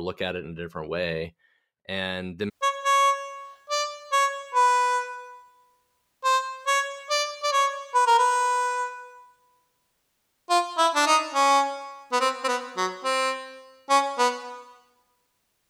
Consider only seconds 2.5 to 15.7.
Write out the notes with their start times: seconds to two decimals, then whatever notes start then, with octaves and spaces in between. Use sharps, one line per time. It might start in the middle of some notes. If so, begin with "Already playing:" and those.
2.62 C#5
2.85 C#5
3.70 D5
4.12 C#5
4.55 B4
6.25 C5
6.67 C#5
7.10 D5
7.43 D5
7.52 C#5
7.94 B4
8.07 A#4
8.18 B4
10.50 F4
10.78 E4
10.95 D4
11.07 D#4
11.35 C#4
12.12 B3
12.20 C4
12.44 C4
12.48 B3
12.77 F#3
13.04 C4
13.90 C#4
14.18 B3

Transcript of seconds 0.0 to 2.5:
look at it in a different way and then